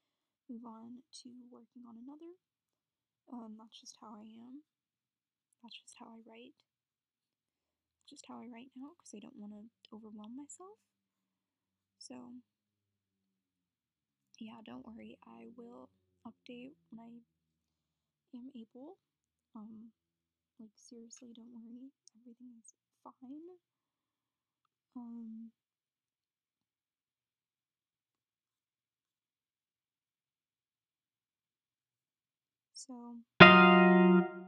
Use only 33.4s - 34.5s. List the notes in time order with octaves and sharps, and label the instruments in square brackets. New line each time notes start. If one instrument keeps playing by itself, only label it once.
[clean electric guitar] F#3 F4 D#5 F5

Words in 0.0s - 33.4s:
move on to working on another. Um, that's just how I am. That's just how I write. That's just how I write now because I don't want to overwhelm myself. So, yeah, don't worry. I will update when I am able. Um, like seriously, don't worry. Everything is fine. Um, so